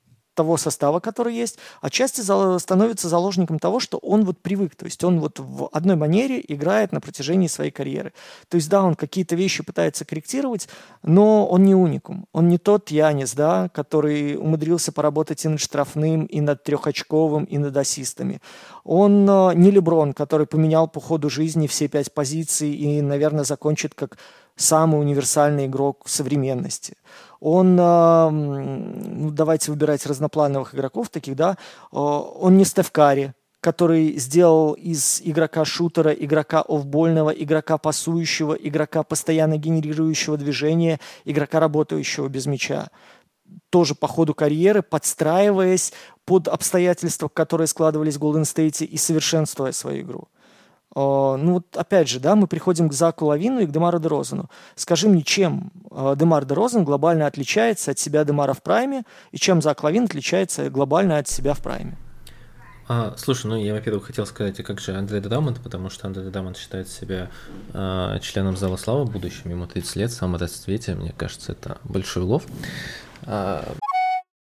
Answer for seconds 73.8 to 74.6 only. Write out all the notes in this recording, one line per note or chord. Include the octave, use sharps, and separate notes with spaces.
G#5
C#6
F#5